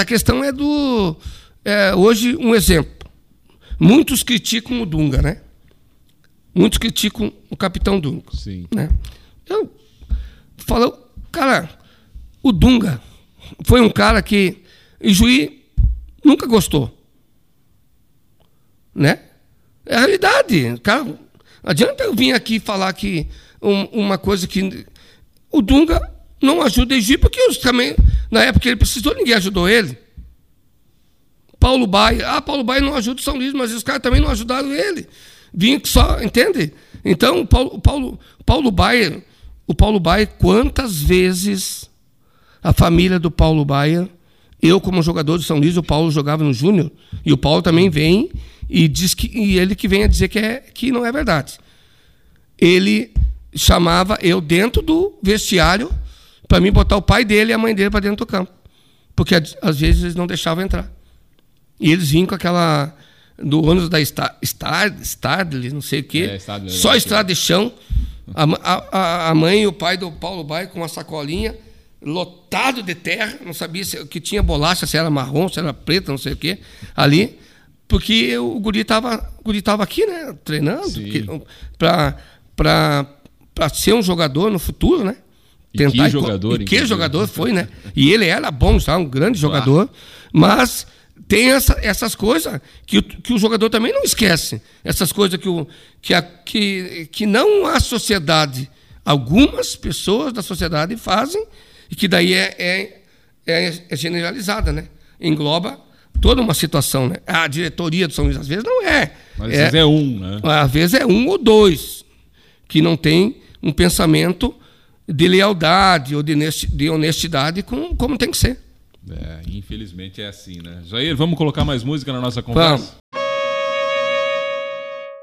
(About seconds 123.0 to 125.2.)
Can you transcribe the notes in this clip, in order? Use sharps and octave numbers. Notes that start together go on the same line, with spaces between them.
C#5 D#5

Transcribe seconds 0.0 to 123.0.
a questão é do. É, hoje, um exemplo. Muitos criticam o Dunga, né? Muitos criticam o capitão Dunga. Sim. Né? Eu falo, cara, o Dunga foi um cara que o juiz nunca gostou. Né? É a realidade. Cara, não adianta eu vir aqui falar que um, uma coisa que. O Dunga não ajuda o Egito, porque os, também, na época que ele precisou, ninguém ajudou ele. Paulo Baia. Ah, Paulo Baia não ajuda o São Luís, mas os caras também não ajudaram ele. Vim só, entende? Então, o Paulo, Paulo, Paulo Baia, o Paulo Baia, quantas vezes a família do Paulo Baia, eu como jogador de São Luís, o Paulo jogava no Júnior, e o Paulo também vem e diz que e ele que vem a dizer que, é, que não é verdade. Ele chamava eu dentro do vestiário para mim botar o pai dele e a mãe dele para dentro do campo. Porque às vezes eles não deixavam entrar. E eles vinham com aquela do ônibus da Stadley, não sei o quê, é, só estrada de chão. A, a, a mãe e o pai do Paulo Baia com uma sacolinha lotado de terra, não sabia se que tinha bolacha, se era marrom, se era preta, não sei o quê, ali. Porque o guri estava guri tava aqui, né? Treinando para ser um jogador no futuro, né? Tentar e que jogador, e que jogador foi, né? E ele era bom, já, um grande jogador, mas tem essa, essas coisas que, que o jogador também não esquece. Essas coisas que, o, que, a, que, que não a sociedade, algumas pessoas da sociedade fazem, e que daí é, é, é, é generalizada, né? Engloba toda uma situação, né? A diretoria do São Luís, às vezes, não é. Mas às vezes é um, né? Às vezes é um ou dois que não tem um pensamento de lealdade ou de honesti- de honestidade com, como tem que ser. É, infelizmente é assim, né? Jair, vamos colocar mais música na nossa conversa? Vamos,